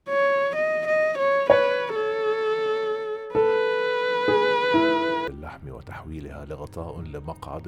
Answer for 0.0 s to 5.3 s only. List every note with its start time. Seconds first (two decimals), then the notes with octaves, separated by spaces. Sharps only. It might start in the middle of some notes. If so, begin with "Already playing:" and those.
0.09 C#5
0.56 D#5
0.87 D#5
1.18 C#5
1.50 B4 C#5
1.95 A4
3.35 A4 B4
4.28 G#4
4.74 E4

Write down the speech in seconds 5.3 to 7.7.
اللحم وتحويلها لغطاء لمقعد